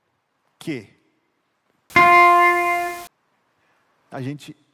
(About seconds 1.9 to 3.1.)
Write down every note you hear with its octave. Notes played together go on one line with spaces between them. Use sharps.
F4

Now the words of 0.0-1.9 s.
que